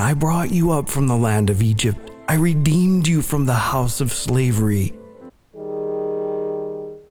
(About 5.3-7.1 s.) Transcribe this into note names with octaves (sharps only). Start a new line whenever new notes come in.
D#3 G3 G#4